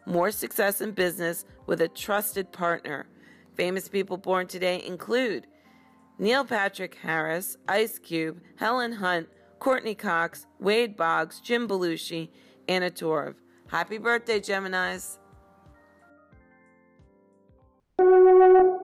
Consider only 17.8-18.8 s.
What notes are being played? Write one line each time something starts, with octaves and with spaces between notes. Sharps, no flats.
F#4